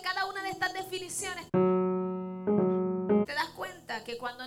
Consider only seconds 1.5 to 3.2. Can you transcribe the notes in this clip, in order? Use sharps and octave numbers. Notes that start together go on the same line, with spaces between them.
F#3
G#3
F#3
G#3